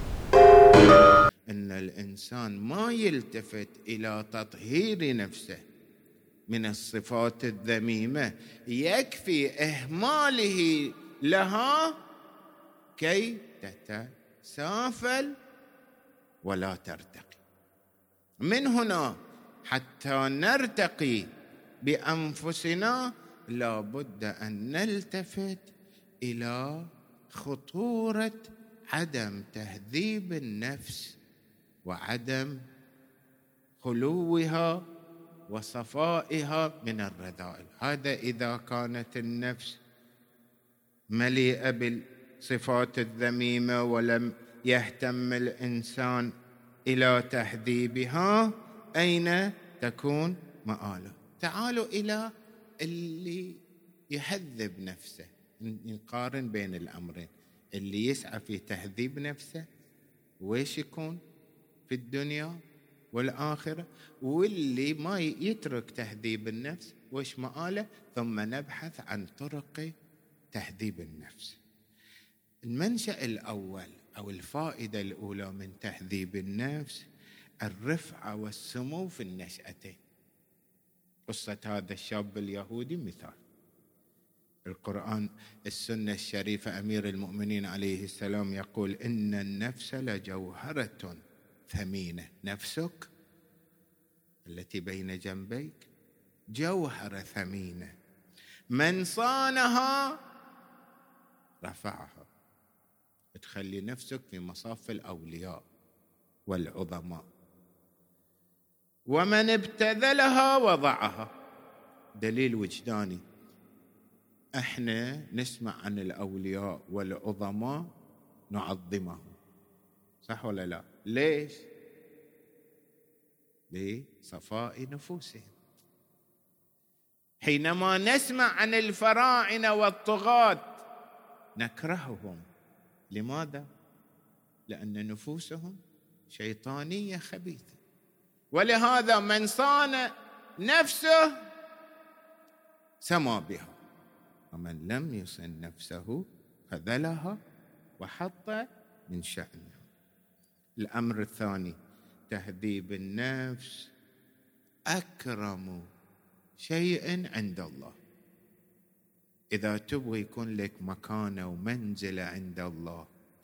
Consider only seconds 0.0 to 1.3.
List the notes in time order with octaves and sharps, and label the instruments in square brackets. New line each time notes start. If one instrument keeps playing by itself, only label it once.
[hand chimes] G4 G#4 F5 [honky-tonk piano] C5
[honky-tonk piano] C2 G#2 [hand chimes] B4
[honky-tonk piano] D5 [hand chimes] D#6 F6